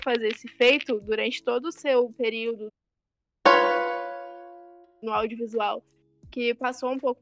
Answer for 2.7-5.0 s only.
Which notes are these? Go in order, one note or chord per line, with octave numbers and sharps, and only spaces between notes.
F4 B4 C#5